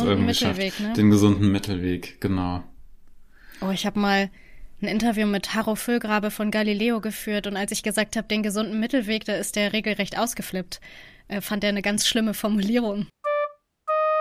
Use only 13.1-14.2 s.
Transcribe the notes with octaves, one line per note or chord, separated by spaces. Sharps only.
D5
D#5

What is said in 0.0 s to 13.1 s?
irgendwie Mittelweg, schafft. Ne? Den gesunden Mittelweg, genau. Oh, ich habe mal ein Interview mit Harro Füllgrabe von Galileo geführt und als ich gesagt habe, den gesunden Mittelweg, da ist der regelrecht ausgeflippt. Äh, fand er eine ganz schlimme Formulierung.